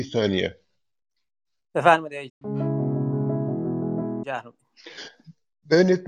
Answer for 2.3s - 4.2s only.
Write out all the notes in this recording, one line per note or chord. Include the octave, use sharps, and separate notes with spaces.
C#3 G#3
E4
B2
B2
G#3
E4
B2 E3
B2
G#3
E4